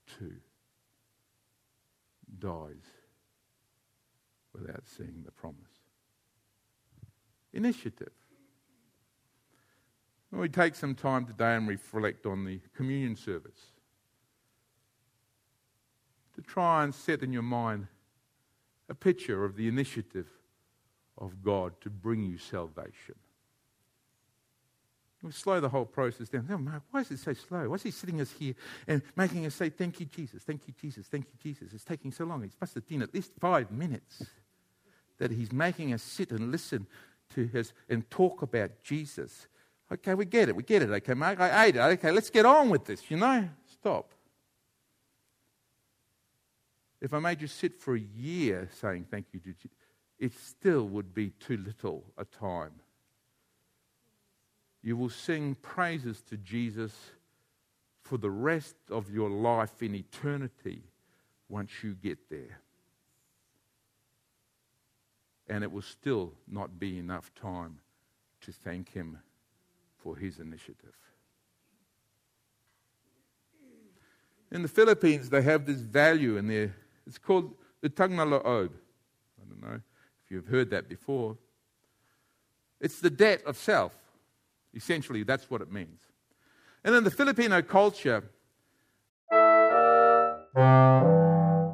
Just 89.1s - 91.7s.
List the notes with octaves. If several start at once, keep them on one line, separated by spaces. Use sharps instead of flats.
A3 E4 A4 E5
D#2 A#3 G4 A#4 D5 E6
C3
G2 E3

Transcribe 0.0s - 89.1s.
two dies without seeing the promise. Initiative. we take some time today and reflect on the communion service. To try and set in your mind a picture of the initiative of God to bring you salvation. We slow the whole process down. Oh, Mark, why is it so slow? Why is he sitting us here and making us say, Thank you, Jesus, thank you, Jesus, thank you, Jesus? It's taking so long. It must have been at least five minutes that he's making us sit and listen to his and talk about Jesus. Okay, we get it. We get it. Okay, Mark, I ate it. Okay, let's get on with this, you know? Stop. If I made you sit for a year saying thank you to Jesus, it still would be too little a time. You will sing praises to Jesus for the rest of your life in eternity once you get there and it will still not be enough time to thank him for his initiative. In the Philippines, they have this value in there. It's called the utang na loob. I don't know if you've heard that before. It's the debt of self. Essentially, that's what it means. And in the Filipino culture,